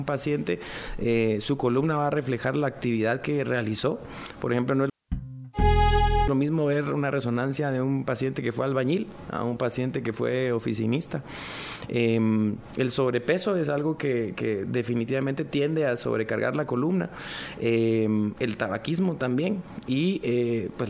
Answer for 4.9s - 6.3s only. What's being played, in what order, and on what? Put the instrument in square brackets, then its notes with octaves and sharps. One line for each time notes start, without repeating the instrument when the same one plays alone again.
[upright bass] C3
[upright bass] E1 [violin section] G#4